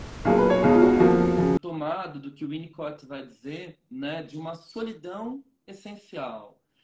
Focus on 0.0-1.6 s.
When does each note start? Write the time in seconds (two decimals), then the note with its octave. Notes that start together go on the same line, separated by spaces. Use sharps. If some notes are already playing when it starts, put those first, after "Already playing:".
0.25 B1 A#2 F#3 A#3 G#4
0.38 B4
0.50 C#5
0.62 B1 B2 G#3 G#4
0.74 F4
0.82 F#4
1.00 F2 F3 A#3 F#4
1.38 C#3 F3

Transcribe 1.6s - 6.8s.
tomado do que o Winnicott vai dizer, né, de uma solidão essencial.